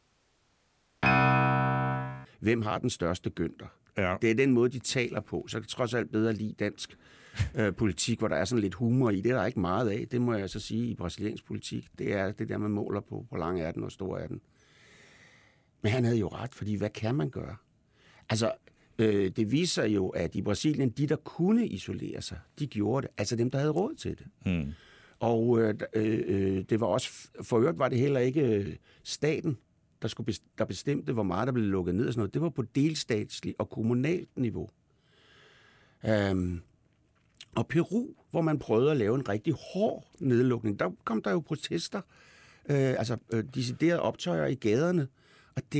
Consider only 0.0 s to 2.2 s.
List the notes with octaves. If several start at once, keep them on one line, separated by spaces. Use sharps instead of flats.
C2 D#7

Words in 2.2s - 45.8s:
Hvem har den største gønter? Ja. Det er den måde, de taler på. Så kan jeg trods alt bedre lide dansk øh, politik, hvor der er sådan lidt humor i. Det er der ikke meget af. Det må jeg så sige i brasiliansk politik. Det er det der, man måler på, hvor lang er den og stor er den. Men han havde jo ret, fordi hvad kan man gøre? Altså, øh, det viser jo, at i Brasilien, de der kunne isolere sig, de gjorde det. Altså dem, der havde råd til det. Hmm. Og øh, øh, øh, det var også, for øvrigt var det heller ikke øh, staten, der, skulle der bestemte, hvor meget der blev lukket ned og sådan noget. Det var på delstatsligt og kommunalt niveau. Øhm, og Peru, hvor man prøvede at lave en rigtig hård nedlukning, der kom der jo protester, øh, altså øh, deciderede optøjer i gaderne. Og det